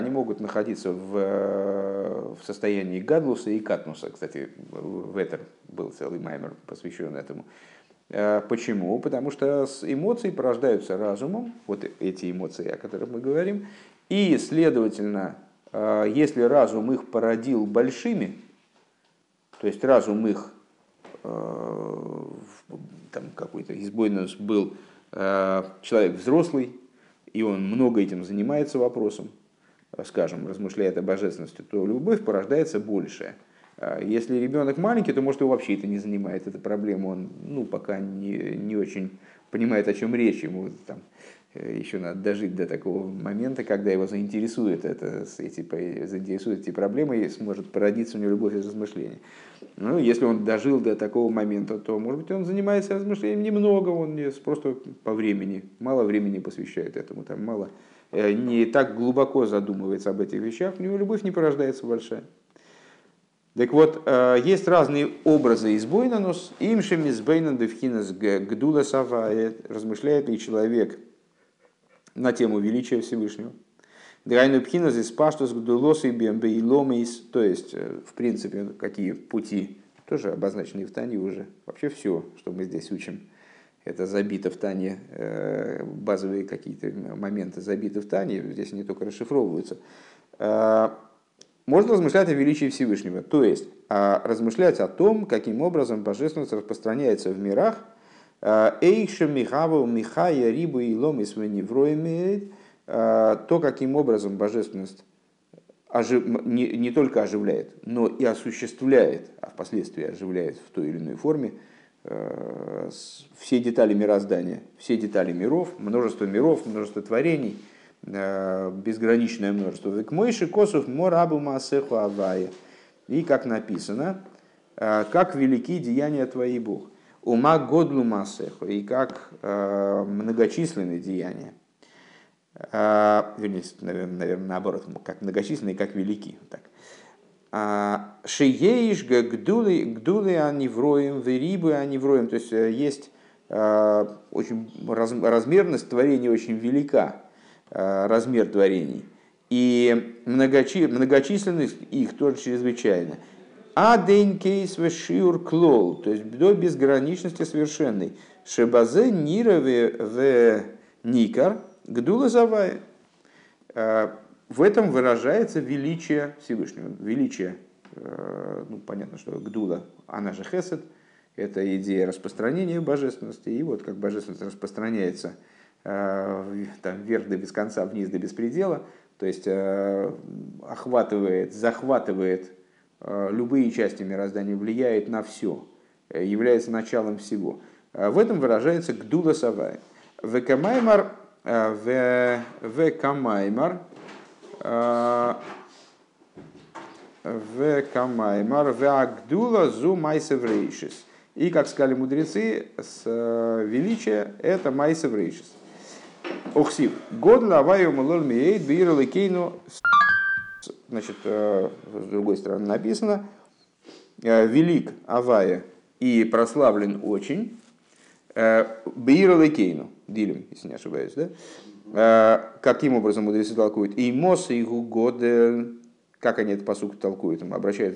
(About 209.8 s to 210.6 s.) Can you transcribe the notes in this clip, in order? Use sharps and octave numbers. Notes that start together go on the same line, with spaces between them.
F6
D6
G#6
G6